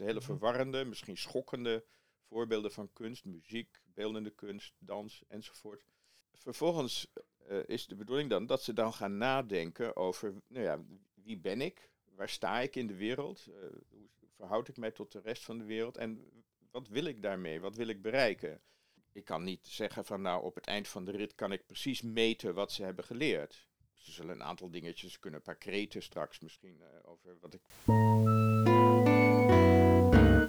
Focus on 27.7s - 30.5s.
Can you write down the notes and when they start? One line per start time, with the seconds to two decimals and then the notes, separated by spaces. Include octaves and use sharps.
27.88 A2 A#5
28.26 E6
28.66 B3 F4 B5
29.06 D4 C#7
29.49 F#2 E4 F#4
30.13 C#2 G2 A3 A#3 D#4 F#6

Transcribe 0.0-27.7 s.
Hele mhm. verwarrende, misschien schokkende voorbeelden van kunst, muziek, beeldende kunst, dans enzovoort. Vervolgens uh, is de bedoeling dan dat ze dan gaan nadenken over, nou ja, wie ben ik? Waar sta ik in de wereld? Uh, hoe verhoud ik mij tot de rest van de wereld? En wat wil ik daarmee? Wat wil ik bereiken? Ik kan niet zeggen van nou op het eind van de rit kan ik precies meten wat ze hebben geleerd. Ze zullen een aantal dingetjes kunnen, een paar kreten straks misschien uh, over wat ik